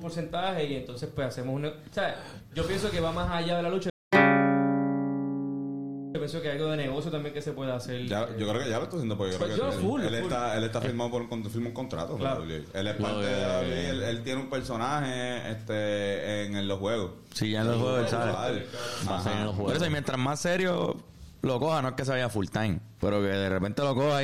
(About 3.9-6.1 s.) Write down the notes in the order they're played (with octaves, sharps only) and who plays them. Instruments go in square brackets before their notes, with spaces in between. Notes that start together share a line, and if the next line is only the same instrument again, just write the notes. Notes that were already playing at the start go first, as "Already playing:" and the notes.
[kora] C#3 G3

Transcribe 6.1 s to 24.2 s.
Yo pienso que hay algo de negocio también que se puede hacer. Ya, yo creo que ya lo está haciendo porque yo creo Pues que yo él, full, él full. está él está firmado por un, firma un contrato con Claro. la WWE. él es parte de WWE, él, él tiene un personaje este en, en los juegos Sí, ya en los juegos los Por juegos. eso, y mientras más serio lo coja, no es que se vaya full time, pero que de repente lo coja